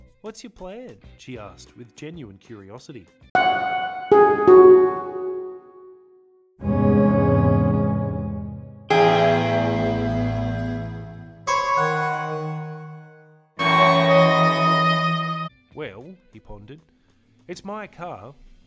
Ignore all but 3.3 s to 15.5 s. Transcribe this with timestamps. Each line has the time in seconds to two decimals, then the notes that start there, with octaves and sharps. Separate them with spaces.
3.35 F#5
4.12 G#4
4.48 F#4
6.62 E2 G#2 C3 G#3 C#4
8.90 A1 E2 B3 G#4 G5
11.47 C5 C#5 B5 C#6
11.77 D#3 F#5 F#6
13.59 F#2 A2 E3 C#6 A#6
14.09 D#5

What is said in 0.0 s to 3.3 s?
What's your plan? she asked, with genuine curiosity.